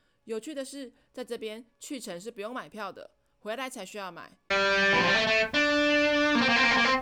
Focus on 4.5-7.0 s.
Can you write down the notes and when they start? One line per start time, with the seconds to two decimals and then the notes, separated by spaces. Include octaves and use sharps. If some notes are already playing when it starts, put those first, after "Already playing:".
Already playing: G3
4.93 E3
5.00 F3
5.07 G3
5.14 A3
5.27 A3
5.54 D4
6.35 A#3
6.41 C4
6.49 A#3
6.56 C4
6.63 A#3
6.71 C4
6.77 A#3
6.85 C4